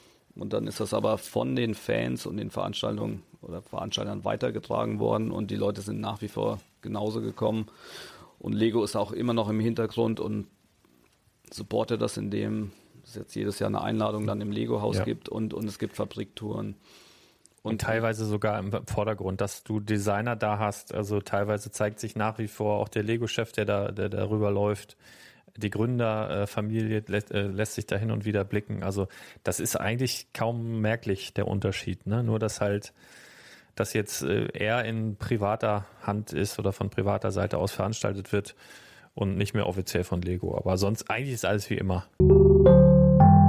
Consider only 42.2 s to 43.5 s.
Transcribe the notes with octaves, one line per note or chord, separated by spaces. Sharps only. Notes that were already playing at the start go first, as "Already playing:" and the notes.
Already playing: D#2 D3 G3 F#4
G4
D2 D3 F#3 C5
F#2 D#3 G3 G5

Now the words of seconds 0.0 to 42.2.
Und dann ist das aber von den Fans und den Veranstaltungen oder Veranstaltern weitergetragen worden und die Leute sind nach wie vor genauso gekommen. Und Lego ist auch immer noch im Hintergrund und supportet das, indem es jetzt jedes Jahr eine Einladung dann im Lego-Haus ja. gibt und, und es gibt Fabriktouren. Und, und, teilweise sogar im Vordergrund, dass du Designer da hast. Also teilweise zeigt sich nach wie vor auch der Lego-Chef, der da, der darüber läuft die Gründerfamilie lässt, äh, lässt sich da hin und wieder blicken. Also das ist eigentlich kaum merklich, der Unterschied. Ne? Nur, dass halt das jetzt äh, eher in privater Hand ist oder von privater Seite aus veranstaltet wird und nicht mehr offiziell von Lego. Aber sonst eigentlich ist alles wie immer.